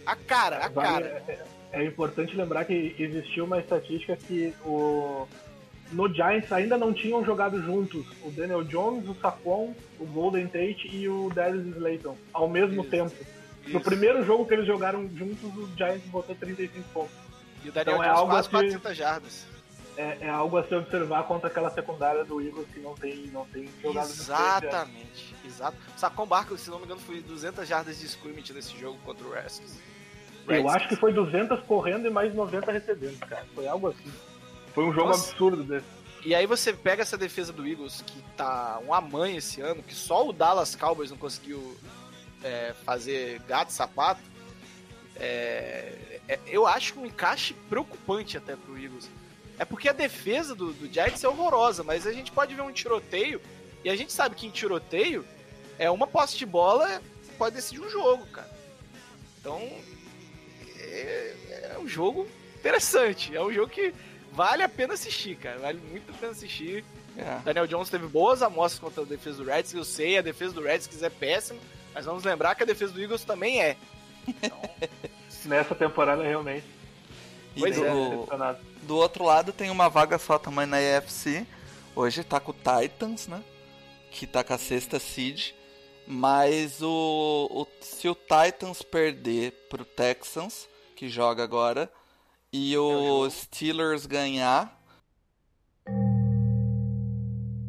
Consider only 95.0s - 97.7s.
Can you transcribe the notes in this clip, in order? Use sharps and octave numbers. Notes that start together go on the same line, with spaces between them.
D#2 A#2 G3 C5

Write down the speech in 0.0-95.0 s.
A cara, a Vale- cara. é, é importante lembrar que existiu uma estatística que o no Giants ainda não tinham jogado juntos o Daniel Jones, o Saquon, o Golden Tate e o Darius Slayton ao mesmo Isso. tempo. No Isso. primeiro jogo que eles jogaram juntos, o Giants botou 35 pontos. E o Daniel então é Jones algo quase assim- 400 jardas. É, é algo a se observar contra aquela secundária do Eagles que não tem, não tem jogado juntos. Exatamente, exato. Sacon Barco, se não me engano, foi 200 jardas de scrimmage nesse jogo contra o Redskins. Eu acho que foi 200 correndo e mais 90 recebendo, cara. Foi algo assim. Foi um jogo Nossa. absurdo desse. E aí você pega essa defesa do Eagles, que tá um amanhã esse ano, que só o Dallas Cowboys não conseguiu é, fazer gato sapato. É, é- eu acho um encaixe preocupante até pro Eagles. É porque a defesa do, do Giants é horrorosa, mas a gente pode ver um tiroteio, e a gente sabe que em tiroteio é uma posse de bola pode decidir um jogo, cara. Então é, é um jogo interessante, é um jogo que vale a pena assistir, cara. Vale muito a pena assistir. é. Daniel Jones teve boas amostras contra a defesa do Redskins. Eu sei, a defesa do Redskins é péssima, mas vamos lembrar que a defesa do Eagles também é. Nessa temporada, realmente. E Pois do, é. Decepcionado. do outro lado tem uma vaga só também na AFC. Hoje tá com o Titans, né? Que tá com a sexta seed. Mas o, o- se o Titans perder pro Texans, que joga agora, e o Steelers ganhar,